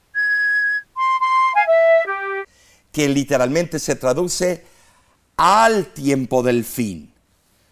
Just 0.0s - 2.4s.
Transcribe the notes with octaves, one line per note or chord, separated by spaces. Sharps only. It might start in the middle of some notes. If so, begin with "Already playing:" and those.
G#6
C6
C6
F5 G#5
E5
G4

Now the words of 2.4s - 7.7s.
que literalmente se traduce al tiempo del fin,